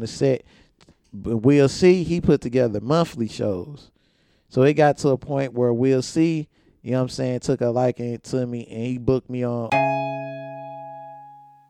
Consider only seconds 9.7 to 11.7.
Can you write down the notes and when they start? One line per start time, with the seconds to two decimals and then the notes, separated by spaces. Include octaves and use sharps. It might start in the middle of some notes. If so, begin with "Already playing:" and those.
9.72 C#3 E5 G#5 D#7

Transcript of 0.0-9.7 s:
the set. But Will C, he put together monthly shows. So it got to a point where Will C, you know what I'm saying, took a liking to me and he booked me on